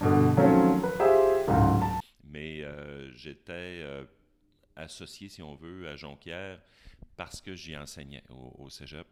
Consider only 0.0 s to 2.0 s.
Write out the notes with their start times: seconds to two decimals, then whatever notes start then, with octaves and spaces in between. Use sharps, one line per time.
0.01 G2 B2 D3
0.37 D#3 F3 F#3 A3 C4 C#4
0.84 B4
0.99 F4 G4 G#4 C5 E5
1.47 D1 C#2 G#2 F4
1.82 A5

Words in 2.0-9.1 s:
Mais j'étais associé, si on veut, à Jonquière parce que j'y enseignais au, cégep.